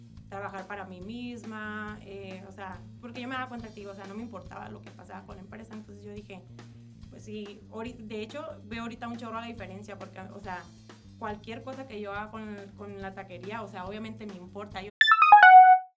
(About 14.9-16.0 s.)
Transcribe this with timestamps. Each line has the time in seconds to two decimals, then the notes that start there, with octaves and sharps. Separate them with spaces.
15.01 A6
15.11 E6
15.22 D#6
15.32 G#5
15.43 F#5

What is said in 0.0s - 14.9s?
trabajar para mí misma, eh, o sea, porque yo me daba cuenta que, o sea, no me importaba lo que pasaba con la empresa, entonces yo dije, pues sí, de hecho veo ahorita un chorro la diferencia porque, o sea, cualquier cosa que yo haga con, con la taquería, o sea, obviamente me importa y